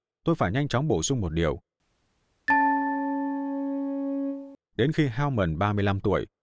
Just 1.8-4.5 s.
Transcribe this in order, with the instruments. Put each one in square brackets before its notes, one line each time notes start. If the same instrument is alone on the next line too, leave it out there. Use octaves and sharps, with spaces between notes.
[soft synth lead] C#4 [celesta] A5 A6